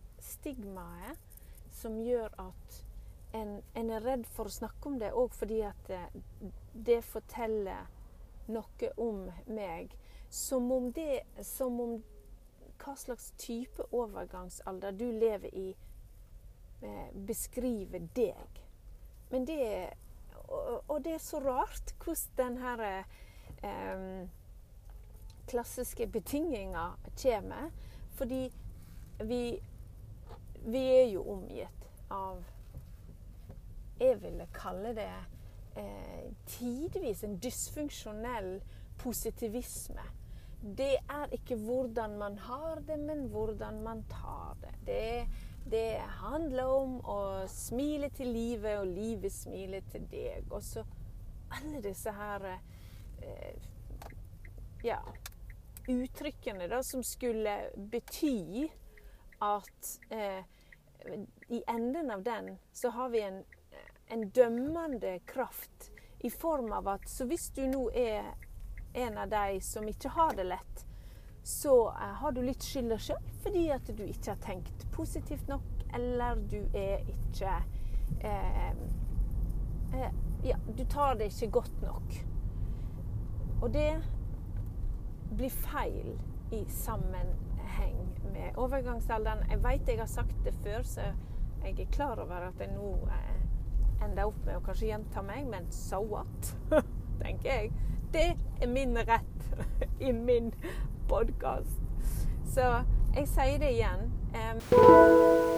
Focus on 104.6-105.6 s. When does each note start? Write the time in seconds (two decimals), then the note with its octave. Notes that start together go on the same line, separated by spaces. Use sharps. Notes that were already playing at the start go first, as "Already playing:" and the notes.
104.72 B4
104.78 A4
104.83 B4
104.89 E4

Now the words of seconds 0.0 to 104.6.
stigmaet som gjør at en, en, er redd for å snakke om det, òg fordi at det, det, forteller noe om meg. Som om det Som om hva slags type overgangsalder du lever i, beskriver deg. Men det og, og, det er så rart hvordan den her eh, klassiske betinginga kommer. Fordi vi, vi er jo omgitt av Jeg ville kalle det eh, tidvis en dysfunksjonell positivisme. Det er ikke hvordan man har det, men hvordan man tar det. Det, det handler om å smile til livet, og livet smiler til deg. Og så alle disse her eh, ja, uttrykkene da, som skulle bety at eh, i enden av den så har vi en, en dømmende kraft i form av at så hvis du nå er en av de som ikke har det lett, så eh, har du litt skylda sjøl fordi at du ikke har tenkt positivt nok, eller du er ikke eh, eh, Ja, du tar det ikke godt nok. Og det blir feil i sammenheng med overgangsalderen. Jeg veit jeg har sagt det før, så jeg er klar over at jeg nå eh, ender opp med å kanskje gjenta meg, men so what? tenker jeg. Det er min rett i min podkast. Så jeg sier det igjen.